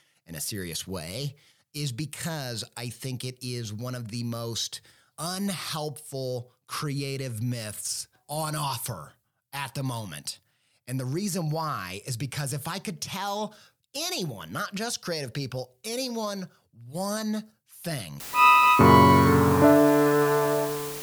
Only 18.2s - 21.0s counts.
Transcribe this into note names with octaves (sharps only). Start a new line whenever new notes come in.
B5 D#6 E6
F#2 A#2 C#3 B5 C#6
D3
D4 E5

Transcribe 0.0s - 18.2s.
in a serious way, is because I think it is one of the most unhelpful creative myths on offer at the moment. And the reason why is because if I could tell anyone, not just creative people, anyone one thing.